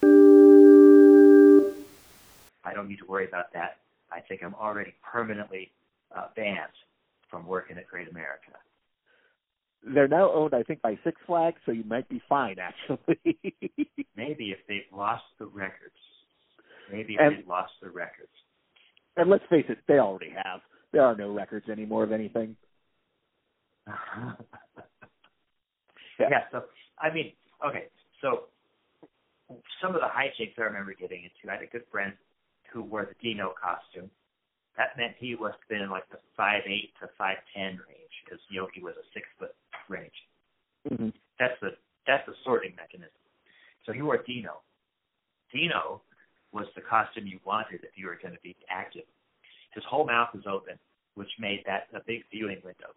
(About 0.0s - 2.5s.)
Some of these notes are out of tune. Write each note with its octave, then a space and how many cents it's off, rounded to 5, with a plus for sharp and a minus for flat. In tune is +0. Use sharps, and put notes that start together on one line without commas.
D4 +0 G4 +20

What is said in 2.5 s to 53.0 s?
I don't need to worry about that. I think I'm already permanently uh, banned from working at Great America. They're now owned, I think, by Six Flags, so you might be fine, actually. Maybe if they've lost the records. Maybe And- lost the records. and let's face it, they already have. There are no records anymore of anything. yeah. So I mean, okay. So some of the hijinks I remember getting into. I had a good friend who wore the Dino costume. That meant he must have been in like the five eight to five ten range because Yogi was a six foot range. hmm That's the that's the sorting mechanism. So he wore Dino. Dino was the costume you wanted if you were going to be active. His whole mouth was open, which made that a big viewing window.